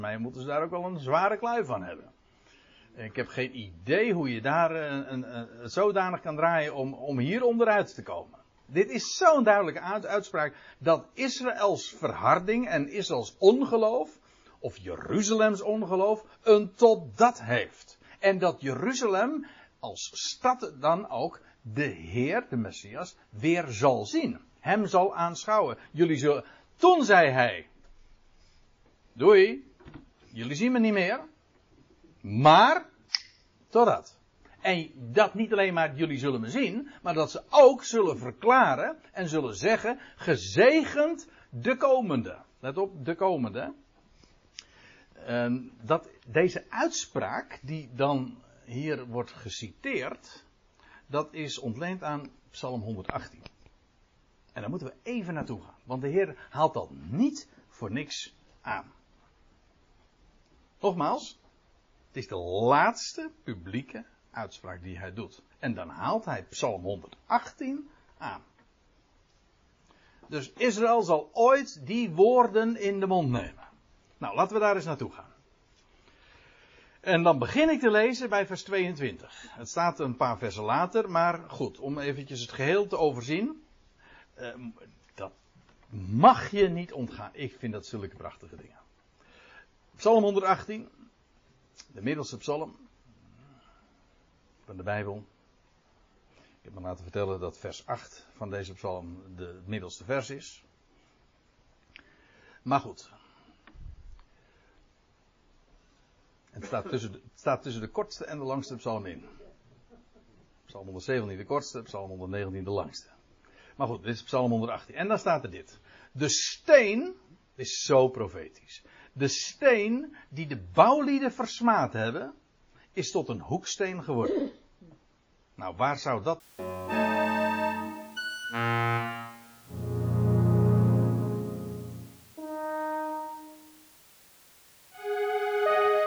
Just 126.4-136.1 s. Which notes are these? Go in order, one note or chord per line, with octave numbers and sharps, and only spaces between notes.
F#2
F#2 A3 D#4 G#5 A5
F#6
A#2
F2 A#2 C#3 G#3
D#4
G#4 F#5
D#5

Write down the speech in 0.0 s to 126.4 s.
mij moeten ze daar ook wel een zware klui van hebben. En ik heb geen idee hoe je daar eh, een, een, zodanig kan draaien om, om hier onderuit te komen. Dit is zo'n duidelijke uitspraak dat Israëls verharding en Israëls ongeloof, of Jeruzalems ongeloof, een totdat heeft. En dat Jeruzalem als stad dan ook de Heer, de Messias, weer zal zien hem zal aanschouwen. Jullie zullen. Toen zei hij: Doei, jullie zien me niet meer. Maar, totdat. En dat niet alleen maar jullie zullen me zien, maar dat ze ook zullen verklaren en zullen zeggen: gezegend de komende. Let op, de komende. En dat, deze uitspraak, die dan hier wordt geciteerd, dat is ontleend aan Psalm 118. En daar moeten we even naartoe gaan. Want de Heer haalt dat niet voor niks aan. Nogmaals, het is de laatste publieke uitspraak die hij doet. En dan haalt hij Psalm 118 aan. Dus Israël zal ooit die woorden in de mond nemen. Nou, laten we daar eens naartoe gaan. En dan begin ik te lezen bij vers 22. Het staat een paar versen later, maar goed, om eventjes het geheel te overzien. Uh, dat mag je niet ontgaan. Ik vind dat zulke prachtige dingen. Psalm 118, de middelste psalm van de Bijbel. Ik heb me laten vertellen dat vers 8 van deze psalm de, middelste vers is. Maar goed. Het staat, tussen de, het staat tussen de kortste en de langste psalm in. Psalm 117 de kortste, psalm 119 de langste. Maar goed, dit is Psalm 118. En dan staat er dit. De steen is zo profetisch. De steen die de bouwlieden versmaad hebben, is tot een hoeksteen geworden. Nou, waar zou dat